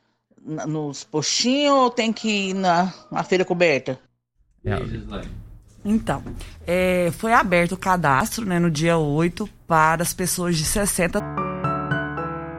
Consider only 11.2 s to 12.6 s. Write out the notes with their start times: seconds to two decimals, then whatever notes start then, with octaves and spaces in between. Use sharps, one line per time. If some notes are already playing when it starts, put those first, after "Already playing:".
Already playing: D2
11.37 F#3 D6
11.64 D2 E6
11.91 D2 F#6
12.17 E3 E6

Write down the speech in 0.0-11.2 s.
nos postinhos ou tem que ir na, na feira coberta? É, Então, é, foi aberto o cadastro né, no dia 8 para as pessoas de 60 a